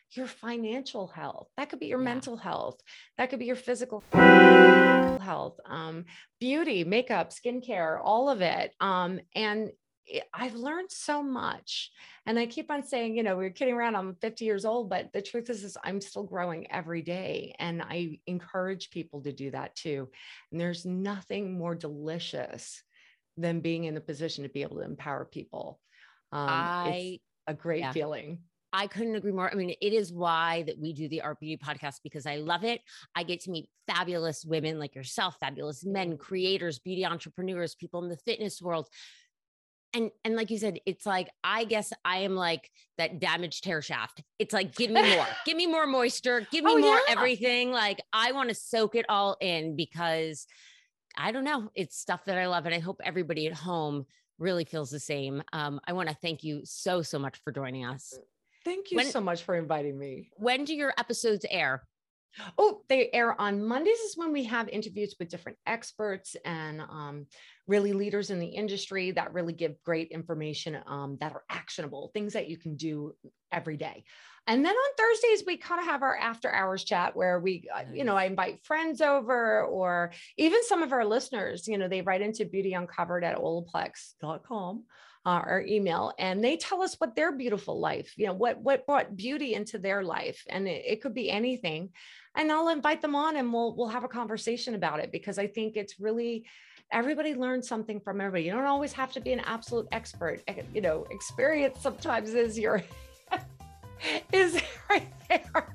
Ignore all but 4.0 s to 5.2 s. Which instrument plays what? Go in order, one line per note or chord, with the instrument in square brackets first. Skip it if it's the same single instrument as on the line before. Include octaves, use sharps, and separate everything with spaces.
[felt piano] F#3 E4 [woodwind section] G3 B4 [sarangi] C4 [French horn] F#4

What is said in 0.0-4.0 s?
your financial health, that could be your Yeah. mental health, that could be your physical